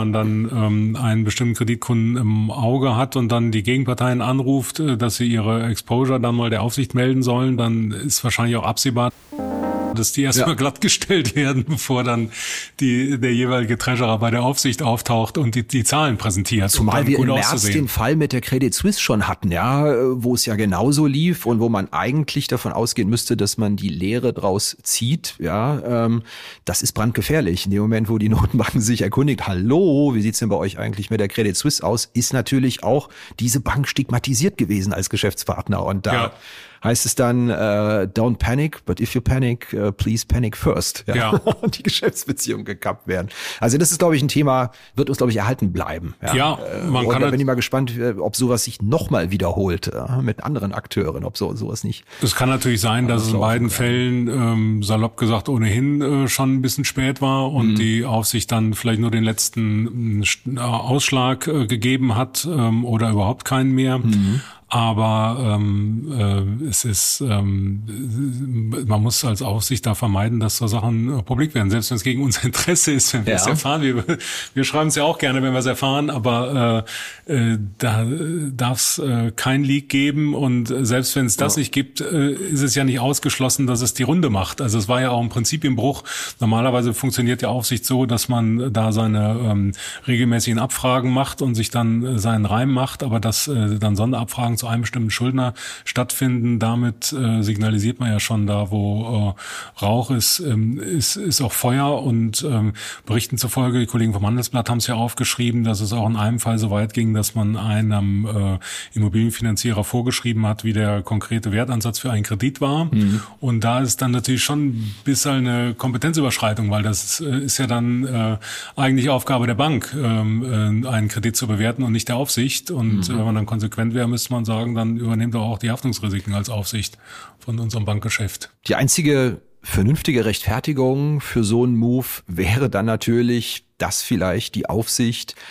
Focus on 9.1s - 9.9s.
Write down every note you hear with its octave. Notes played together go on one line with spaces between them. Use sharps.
D4
F2 G#3 C4
A#3 D4
G3 C4 D#4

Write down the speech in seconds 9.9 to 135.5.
dass die erstmal ja. glattgestellt werden, bevor dann die, der jeweilige Treasurer bei der Aufsicht auftaucht und die, die Zahlen präsentiert. Zumal wir im März den Fall mit der Credit Suisse schon hatten, ja, wo es ja genauso lief und wo man eigentlich davon ausgehen müsste, dass man die Lehre draus zieht, ja, ähm, das ist brandgefährlich. In dem Moment, wo die Notenbanken sich erkundigt, hallo, wie sieht's denn bei euch eigentlich mit der Credit Suisse aus, ist natürlich auch diese Bank stigmatisiert gewesen als Geschäftspartner. Und da ja heißt es dann, äh, don't panic, but if you panic, uh, please panic first. Ja. ja. Und die Geschäftsbeziehungen gekappt werden. Also das ist, glaube ich, ein Thema, wird uns, glaube ich, erhalten bleiben. Ja, ja man Und kann. Da bin ich mal gespannt, äh, ob sowas sich nochmal wiederholt äh, mit anderen Akteuren, ob so sowas nicht. Es kann natürlich sein, dass es in beiden kann. Fällen, ähm, salopp gesagt, ohnehin äh, schon ein bisschen spät war und mhm. die Aufsicht dann vielleicht nur den letzten äh, Ausschlag äh, gegeben hat ähm, oder überhaupt keinen mehr. Mhm. Aber ähm, äh, es ist, ähm, man muss als Aufsicht da vermeiden, dass so Sachen äh, publik werden, selbst wenn es gegen unser Interesse ist, wenn wir ja. es erfahren. Wir, wir schreiben es ja auch gerne, wenn wir es erfahren, aber äh, äh, da darf es äh, kein Leak geben und selbst wenn es das ja. nicht gibt, äh, ist es ja nicht ausgeschlossen, dass es die Runde macht. Also es war ja auch ein Prinzipienbruch. Normalerweise funktioniert die Aufsicht so, dass man da seine ähm, regelmäßigen Abfragen macht und sich dann äh, seinen Reim macht, aber dass äh, dann Sonderabfragen zu einem bestimmten Schuldner stattfinden. Damit äh, signalisiert man ja schon da, wo äh, Rauch ist, ähm, ist, ist auch Feuer. Und ähm, Berichten zufolge, die Kollegen vom Handelsblatt haben es ja aufgeschrieben, dass es auch in einem Fall so weit ging, dass man einem äh, Immobilienfinanzierer vorgeschrieben hat, wie der konkrete Wertansatz für einen Kredit war. Mhm. Und da ist dann natürlich schon ein bisschen eine Kompetenzüberschreitung, weil das äh, ist ja dann äh, eigentlich Aufgabe der Bank, ähm, äh, einen Kredit zu bewerten und nicht der Aufsicht. Und mhm. wenn man dann konsequent wäre, müsste man sagen, sagen, dann übernehmt doch auch die Haftungsrisiken als Aufsicht von unserem Bankgeschäft. Die einzige vernünftige Rechtfertigung für so einen Move wäre dann natürlich, dass vielleicht die Aufsicht